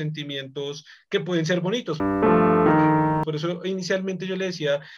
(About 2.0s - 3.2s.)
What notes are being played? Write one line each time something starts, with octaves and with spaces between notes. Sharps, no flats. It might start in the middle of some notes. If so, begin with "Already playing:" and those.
Already playing: G2
F3 A3
D#3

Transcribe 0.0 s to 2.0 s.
sentimientos que pueden ser bonitos.